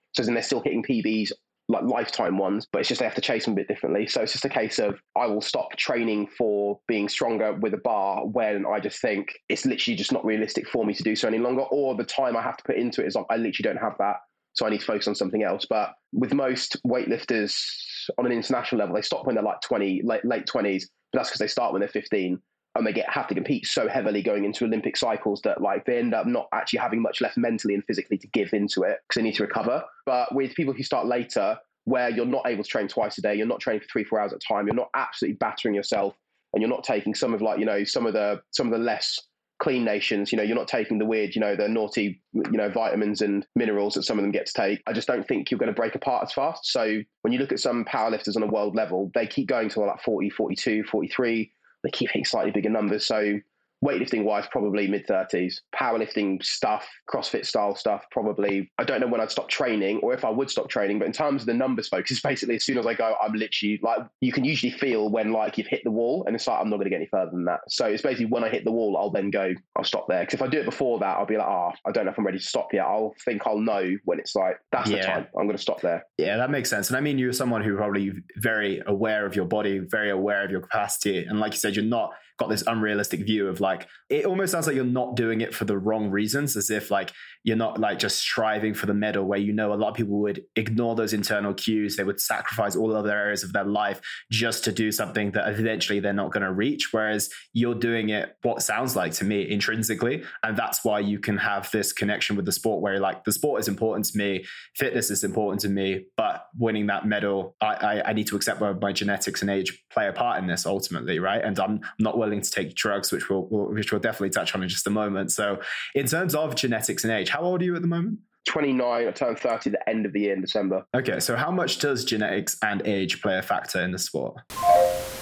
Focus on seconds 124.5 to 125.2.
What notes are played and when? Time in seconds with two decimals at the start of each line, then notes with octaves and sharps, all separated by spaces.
124.56 C6
124.63 F5
124.69 D#5
124.76 C5